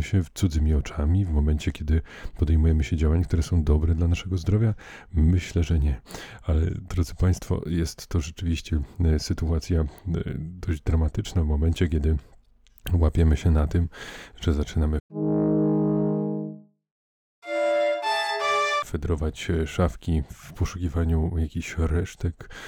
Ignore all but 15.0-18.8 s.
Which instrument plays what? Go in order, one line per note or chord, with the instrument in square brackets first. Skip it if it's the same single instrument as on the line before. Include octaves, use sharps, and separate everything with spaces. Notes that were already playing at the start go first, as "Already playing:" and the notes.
[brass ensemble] D#3 G#3
[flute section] E4 D5 [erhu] F5
[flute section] G#4 E5 [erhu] A5
[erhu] D5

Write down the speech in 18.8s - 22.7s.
fedrować e, szafki w poszukiwaniu jakichś resztek,